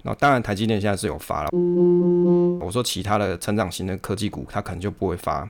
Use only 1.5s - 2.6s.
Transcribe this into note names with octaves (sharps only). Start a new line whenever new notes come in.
F3
F3
F3
F3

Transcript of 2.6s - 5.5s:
我说其他的成长型的科技股，它可能就不会发。